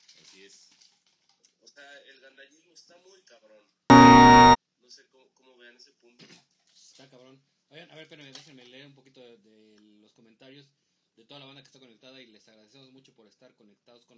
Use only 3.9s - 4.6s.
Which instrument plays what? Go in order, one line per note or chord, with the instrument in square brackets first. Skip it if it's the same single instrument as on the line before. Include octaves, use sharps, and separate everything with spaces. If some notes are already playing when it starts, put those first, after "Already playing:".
Already playing: [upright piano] B2 C#4 [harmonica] A#4